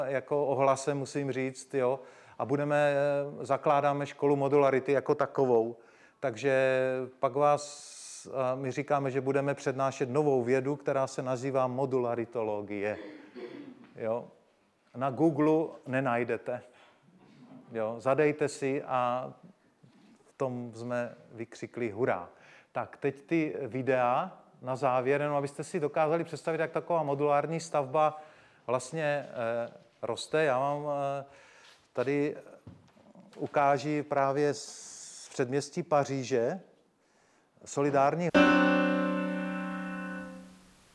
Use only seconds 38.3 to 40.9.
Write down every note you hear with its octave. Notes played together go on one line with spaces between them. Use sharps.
F#3 C4 D4